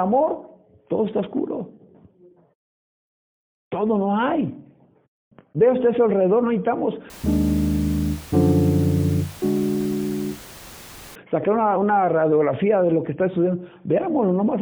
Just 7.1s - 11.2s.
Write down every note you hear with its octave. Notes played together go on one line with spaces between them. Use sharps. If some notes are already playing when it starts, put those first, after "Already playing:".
D#2 D#3 G#3 D4
F#2 D3 F3
D3 G#3 D4 F#4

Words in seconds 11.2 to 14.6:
sacar una, radiografía de lo que está estudiando. Veámoslo nomás